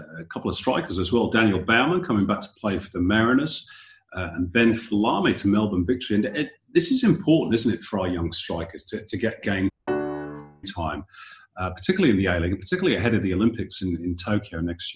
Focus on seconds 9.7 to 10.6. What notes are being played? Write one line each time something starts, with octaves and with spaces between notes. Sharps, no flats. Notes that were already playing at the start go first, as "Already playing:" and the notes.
D2 D3 A3 D4 F#4